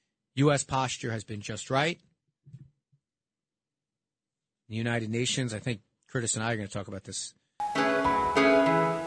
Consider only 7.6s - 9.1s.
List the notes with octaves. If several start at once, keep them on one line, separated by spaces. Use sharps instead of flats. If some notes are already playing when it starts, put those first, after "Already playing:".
Already playing: G#5
A3 C#4 G#4 B4
F#3 B5
A3 C#4 G#4 B4
E3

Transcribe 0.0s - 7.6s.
U.S. posture has been just right. The United Nations, I think Curtis and I are going to talk about this